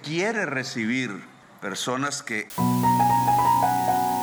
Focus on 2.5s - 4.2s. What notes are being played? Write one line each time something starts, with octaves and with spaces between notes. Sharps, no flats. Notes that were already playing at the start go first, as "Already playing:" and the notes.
B2 F#3 B5
A#5
G#5
A#5
G#5
B5
A#5
F#5
F#5